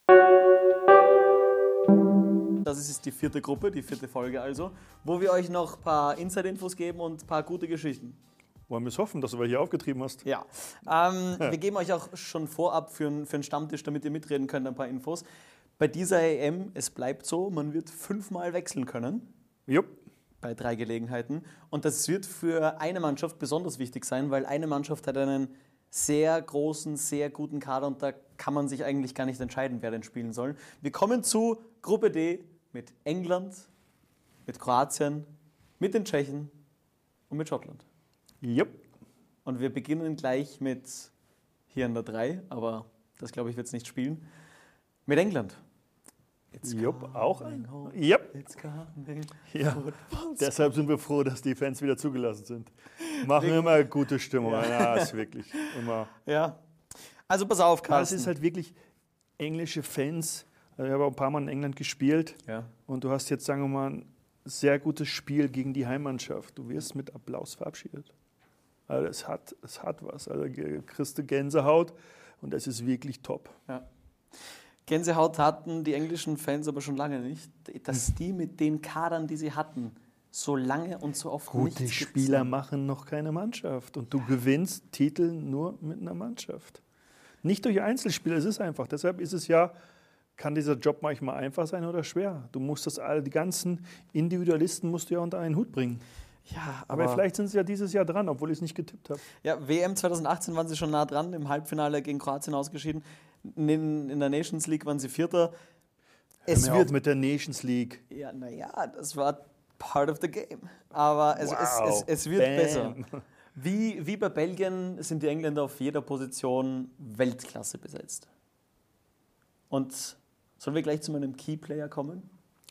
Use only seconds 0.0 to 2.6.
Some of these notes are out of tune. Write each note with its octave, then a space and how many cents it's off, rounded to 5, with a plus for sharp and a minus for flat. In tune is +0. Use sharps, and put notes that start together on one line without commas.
F#4 +0 C#5 +5
G4 +0 B4 +35 D5 -25
G3 +5 E4 -20